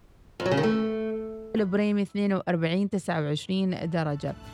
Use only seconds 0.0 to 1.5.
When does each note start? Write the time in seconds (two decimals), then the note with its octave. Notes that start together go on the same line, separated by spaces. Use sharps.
0.40 F2
0.46 F#3
0.51 C#3
0.57 D#3
0.63 A3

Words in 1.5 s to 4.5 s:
البريم 42 29 درجة.